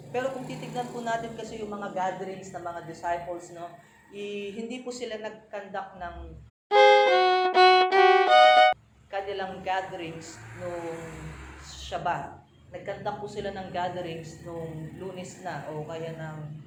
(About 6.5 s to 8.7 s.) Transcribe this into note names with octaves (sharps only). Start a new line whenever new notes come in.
G#4 C5
F#4
F#4
F#4 G4
D#5 F#5